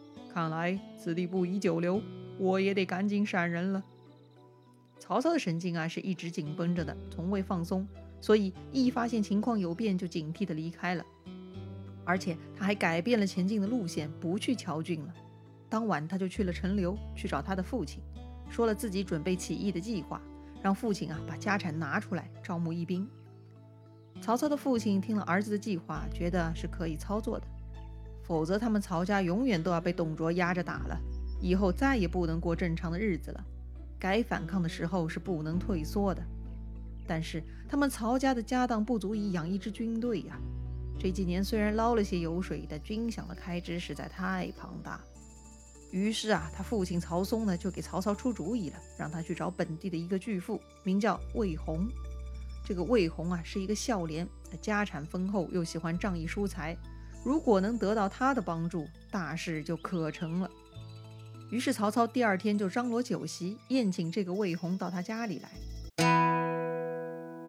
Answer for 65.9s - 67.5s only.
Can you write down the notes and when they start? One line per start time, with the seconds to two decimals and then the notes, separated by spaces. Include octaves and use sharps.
65.98 E3 B3